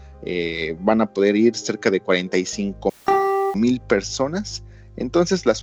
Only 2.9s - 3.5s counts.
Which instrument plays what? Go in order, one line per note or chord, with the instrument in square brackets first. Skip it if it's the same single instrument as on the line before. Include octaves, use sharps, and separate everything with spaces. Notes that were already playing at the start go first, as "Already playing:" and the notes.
[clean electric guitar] G4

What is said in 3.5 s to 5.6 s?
mil personas. Entonces las